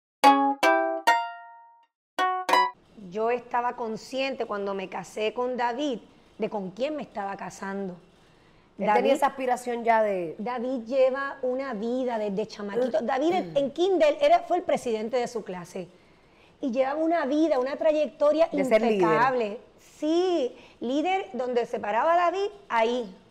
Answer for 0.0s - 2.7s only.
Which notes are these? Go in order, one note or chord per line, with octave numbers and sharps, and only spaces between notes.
C#4 G#4
E4 G4
F5 A#5
F#4
F#3 B5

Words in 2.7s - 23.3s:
yo estaba consciente cuando me casé con David de con quién me estaba casando. Él tenía esa aspiración ya de... David lleva una vida desde chamaquito. David en, en Kindle era, fue el presidente de su clase. Y llevaba una vida, una trayectoria De ser líder. impecable. Sí, líder donde se paraba David, ahí.